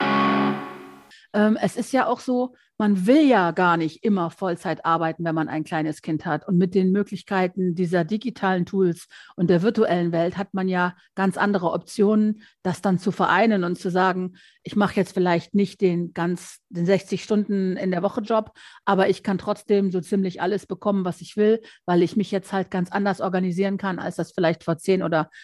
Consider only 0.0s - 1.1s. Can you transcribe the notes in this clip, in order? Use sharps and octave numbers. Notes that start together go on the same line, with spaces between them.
C#3 G#3 C#4 F#4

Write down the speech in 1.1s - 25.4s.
Ähm, es ist ja auch so, man will ja gar nicht immer Vollzeit arbeiten, wenn man ein kleines Kind hat. Und mit den Möglichkeiten dieser digitalen Tools und der virtuellen Welt hat man ja ganz andere Optionen, das dann zu vereinen und zu sagen, ich mache jetzt vielleicht nicht den ganz, den 60 Stunden in der Woche Job, aber ich kann trotzdem so ziemlich alles bekommen, was ich will, weil ich mich jetzt halt ganz anders organisieren kann, als das vielleicht vor 10 oder